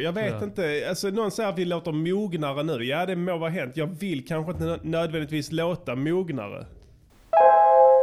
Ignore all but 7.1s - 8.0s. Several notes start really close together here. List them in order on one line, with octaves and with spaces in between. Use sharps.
E5 G#5 C5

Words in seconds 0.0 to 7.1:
Jag vet Ja. inte. Alltså, någon säger att vi låter mognare nu. Ja, det må vara hänt. Jag vill kanske inte nö- nödvändigtvis låta mognare.